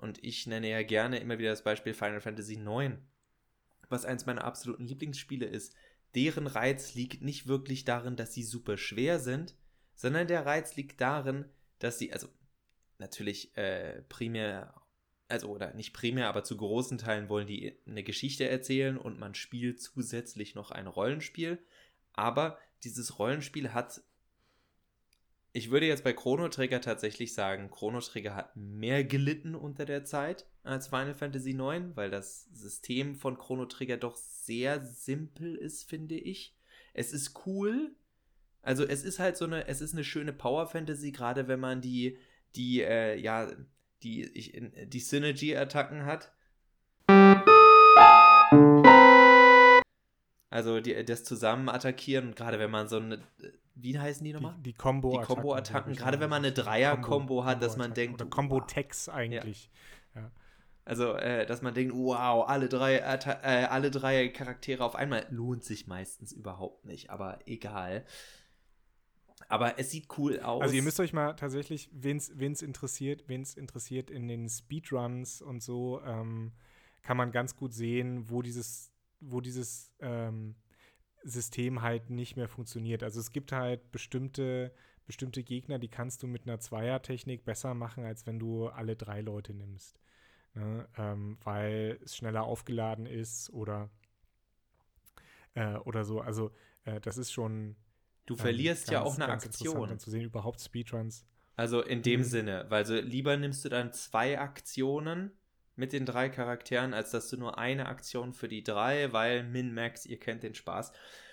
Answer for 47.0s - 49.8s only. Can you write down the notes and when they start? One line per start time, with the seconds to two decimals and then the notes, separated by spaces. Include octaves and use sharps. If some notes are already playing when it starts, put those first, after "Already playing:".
47.09 G3
47.47 A4 D#6
47.97 F5 G#5 A5
48.52 D3
48.84 C4 B4 A#5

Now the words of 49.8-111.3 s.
Also die, das Zusammen-Attackieren und gerade wenn man so eine, wie heißen die nochmal? Die, die Combo-Attacken. Die Combo-Attacken, gerade wenn man eine Dreier-Combo hat, dass man denkt. Oder Combo-Tex eigentlich. Ja. ja. Also, äh, dass man denkt, wow, alle drei, äh, alle drei Charaktere auf einmal lohnt sich meistens überhaupt nicht, aber egal. Aber es sieht cool aus. Also ihr müsst euch mal tatsächlich, wen es interessiert, wen es interessiert in den Speedruns und so, ähm, kann man ganz gut sehen, wo dieses, wo dieses ähm, System halt nicht mehr funktioniert. Also es gibt halt bestimmte, bestimmte Gegner, die kannst du mit einer Zweier-Technik besser machen, als wenn du alle drei Leute nimmst. Ne? Ähm, weil es schneller aufgeladen ist oder, äh, oder so. Also äh, das ist schon. Du verlierst ähm, ja ganz, auch eine Aktion. Dann zu sehen, überhaupt Speedruns. Also in dem Mhm. Sinne, weil so lieber nimmst du dann zwei Aktionen mit den drei Charakteren, als dass du nur eine Aktion für die drei, weil Min-Max, ihr kennt den Spaß.